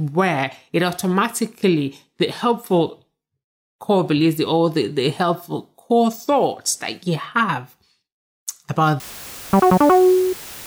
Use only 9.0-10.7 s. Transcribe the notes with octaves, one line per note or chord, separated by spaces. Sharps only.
G3
F#4
F#3
D4
F#4